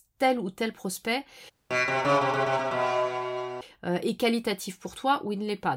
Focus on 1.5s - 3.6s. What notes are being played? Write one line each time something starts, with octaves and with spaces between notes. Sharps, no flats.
B2
C3
C#3
C3
C3
C3
C3
B2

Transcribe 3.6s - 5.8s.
euh, est qualitatif pour toi ou il ne l'est pas.